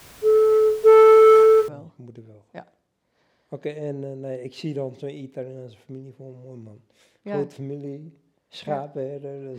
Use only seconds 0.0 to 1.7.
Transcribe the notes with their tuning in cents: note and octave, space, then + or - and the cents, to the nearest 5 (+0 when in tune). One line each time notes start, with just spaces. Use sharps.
A4 -20
A4 -5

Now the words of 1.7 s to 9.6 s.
wel. Moeder wel. Ja. Oké, en eh, nee, ik zie dan zo'n Italiaanse familie voor mooi man. Ja, Grote familie, schapenherder, dan